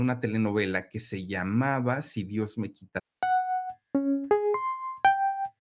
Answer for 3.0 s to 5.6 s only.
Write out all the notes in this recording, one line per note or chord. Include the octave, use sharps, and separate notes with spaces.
F#5
C#4
G#4
C6
G5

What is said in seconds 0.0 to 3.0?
una telenovela que se llamaba Si Dios me quita